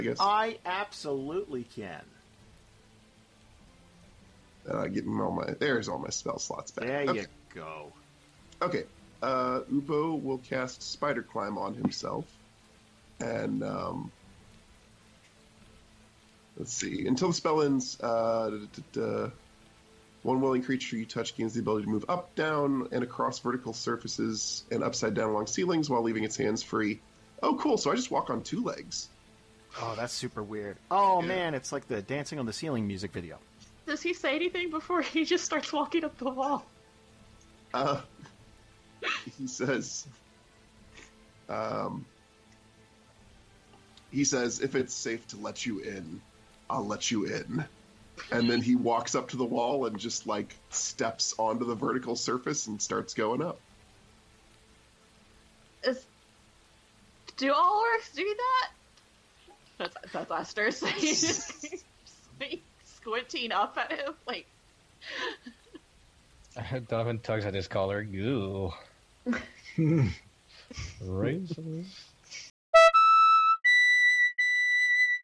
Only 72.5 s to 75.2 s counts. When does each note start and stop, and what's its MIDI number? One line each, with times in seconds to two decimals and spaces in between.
72.74 72.87 76
72.93 73.52 88
73.65 74.27 95
74.39 75.16 95